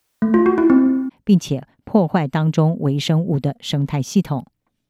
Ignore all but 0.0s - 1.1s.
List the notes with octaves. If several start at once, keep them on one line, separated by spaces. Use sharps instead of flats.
A3
F4
F#4
E4
C4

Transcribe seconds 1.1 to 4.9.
并且破坏当中微生物的生态系统。